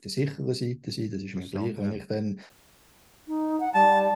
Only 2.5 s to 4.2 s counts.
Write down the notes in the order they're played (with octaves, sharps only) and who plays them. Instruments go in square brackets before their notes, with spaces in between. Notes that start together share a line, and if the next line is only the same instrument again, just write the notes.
[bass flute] D#4
F#5
[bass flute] G3 [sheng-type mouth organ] A5